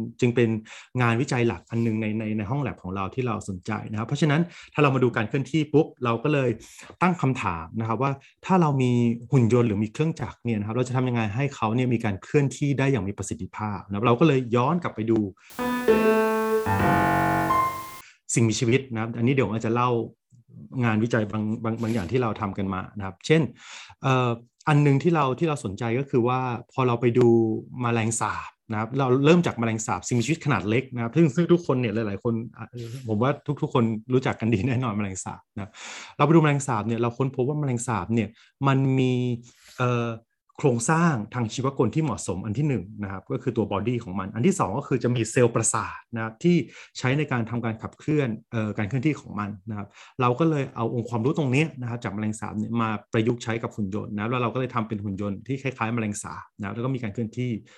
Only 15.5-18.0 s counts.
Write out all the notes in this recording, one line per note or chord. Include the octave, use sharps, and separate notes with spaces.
B3
A3
G2
F#1
C6